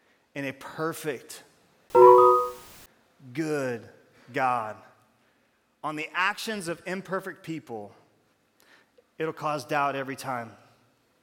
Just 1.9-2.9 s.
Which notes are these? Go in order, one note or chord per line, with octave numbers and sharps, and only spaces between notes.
F#4 B4 A#5
B5
C#6
D#6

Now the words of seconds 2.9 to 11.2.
good God on the actions of imperfect people, it'll cause doubt every time